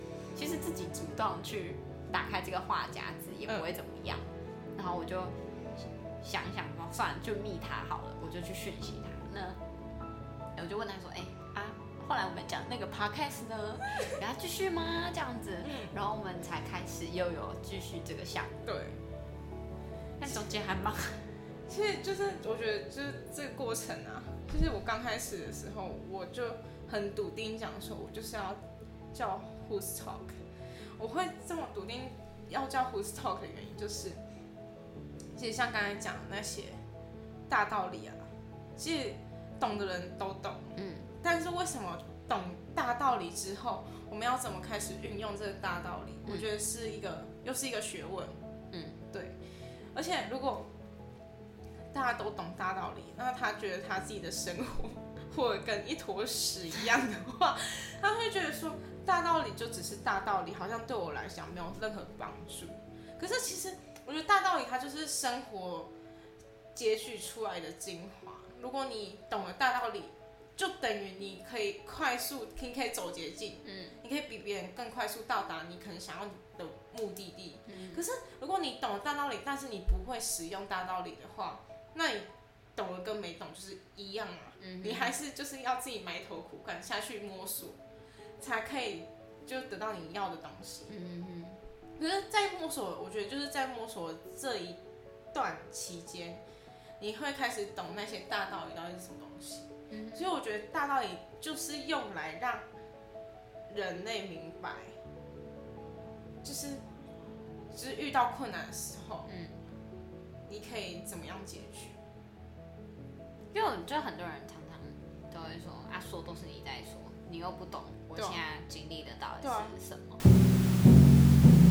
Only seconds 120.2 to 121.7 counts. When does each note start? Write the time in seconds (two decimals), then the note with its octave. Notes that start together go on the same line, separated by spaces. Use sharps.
120.25 E2 B2 F#3
120.84 D#2 C#3 F#3 A#3
121.43 D2 D3 F3 A#3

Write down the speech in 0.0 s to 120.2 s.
其实自己主动去打开这个话匣子也不会怎么样。然后我就想一想说，算了，就密他好了，我就去讯息他。那我就问他说，哎、啊，后来我们讲那个 podcast 呢，然后继续吗？这样子，然后我们才开始又有继续这个项目。对，但中间还蛮其实就是我觉得就是这个过程啊，就是我刚开始的时候，我就很笃定讲说，我就是要 叫 Who's Talk，我会这么笃定 要叫 Who's Talk 的原因，就是 其实像刚才讲的那些大道理啊，其实懂的人都懂，嗯，但是为什么懂大道理之后，我们要怎么开始运用这个大道理？我觉得是一个又是一个学问，嗯，对。而且如果大家都懂大道理，那他觉得他自己的生活或者跟一坨屎一样的话，他会觉得说大道理就只是大道理，好像对我来讲没有任何帮助。可是其实我觉得大道理它就是生活接续出来的精华。如果你懂了大道理，就等于你可以快速，你可以走捷径，嗯，你可以比别人更快速到达你可能想要的目的地。嗯可是如果你懂了大道理，但是你不会使用大道理的话，那你懂了跟没懂就是一样啊。嗯你还是就是要自己埋头苦干下去摸索，才可以就得到你要的东西。嗯嗯可是，在摸索，我觉得就是在摸索这一段期间，你会开始懂那些大道理到底是什么东西。嗯所以我觉得大道理就是用来让人类明白，就是就是遇到困难的时候，嗯，你可以怎么样解决？因为我觉得很多人常常都会说啊，说都是你在说，你又不懂我现在经历的到底是什么。